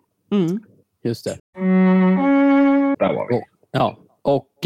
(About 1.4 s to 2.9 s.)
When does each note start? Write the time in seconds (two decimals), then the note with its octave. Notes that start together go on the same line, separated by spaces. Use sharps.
1.59 F#3
2.21 C#4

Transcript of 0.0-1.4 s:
Mm. Just det.